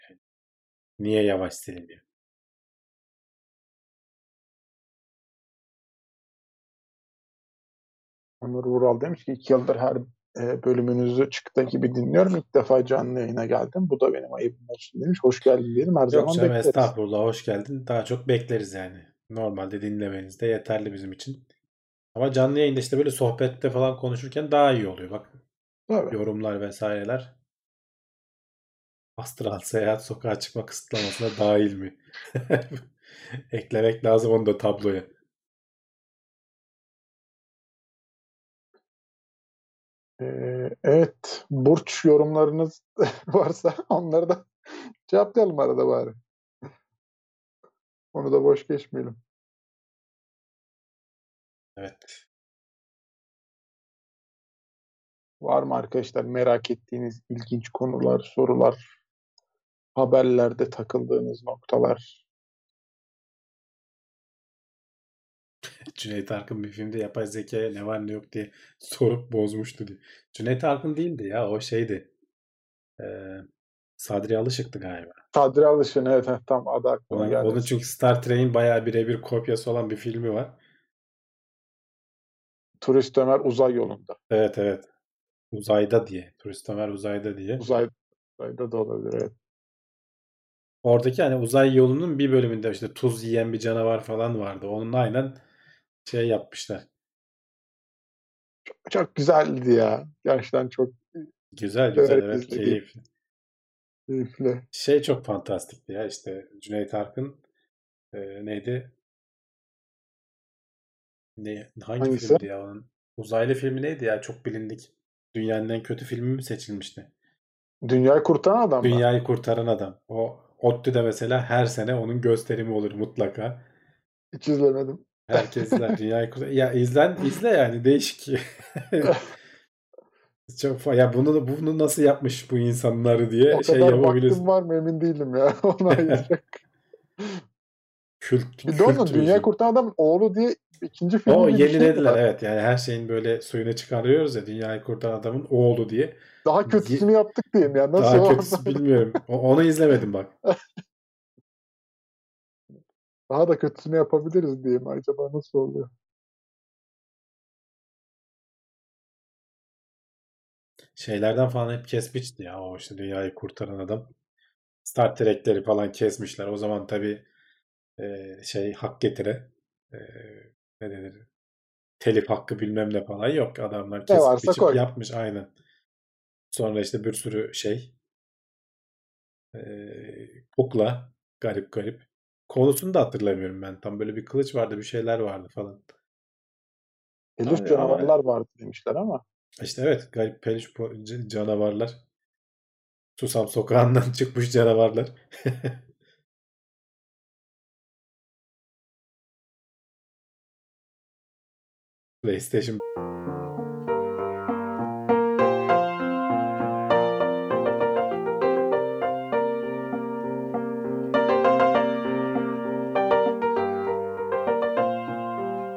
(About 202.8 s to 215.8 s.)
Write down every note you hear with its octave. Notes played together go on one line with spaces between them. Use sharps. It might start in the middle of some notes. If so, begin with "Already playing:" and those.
Already playing: A#4
F2
D3
A#3
G2 A#4
G2
A#3
A#2
A#3 A#4
A#2 G4 C5
F3 C5 F5
C4
A#2
A#2
F3 A#4 D5
C4 A#4 D5
A#2 G4 C5
A#4 D5
A#2 A#4 D5
C5 F5
F3 G4
A#4
C4 G4 C5
G4 C5
C3 A#4 D5
C3 C5 F5
A#3 A#4 D5
C3
A#3
C3
A#3
C3
A#3 A#4 D5
G4 C5
C3 C5 F5
C5 F5
A#3 A#4 D5
C3
A#3
C3
G3 D5 G5
A#4 D5
A#3
A#4
G2 G4
G2 A#4
G3 A#4
G4 C5
A#3 A#4 D5
A#4 D5
A#2 C5 F5
A#2
G3